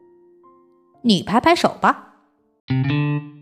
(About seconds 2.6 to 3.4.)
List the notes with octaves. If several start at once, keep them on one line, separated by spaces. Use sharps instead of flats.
C3
C#3
D3